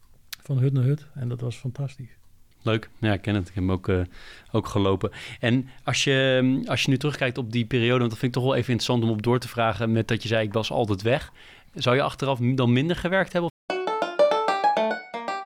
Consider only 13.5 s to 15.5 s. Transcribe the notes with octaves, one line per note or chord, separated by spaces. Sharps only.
F#4
A4
F4
D5
A4
G4
G#5
A3
F#5
A#3
G4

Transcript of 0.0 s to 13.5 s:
Van hut naar hut. En dat was fantastisch. Leuk, ja, ik ken het. Ik heb hem ook, ook gelopen. En als je, als je nu terugkijkt op die periode, want dat vind ik toch wel even interessant om op door te vragen, met dat je zei, ik was altijd weg. Zou je achteraf dan minder gewerkt hebben?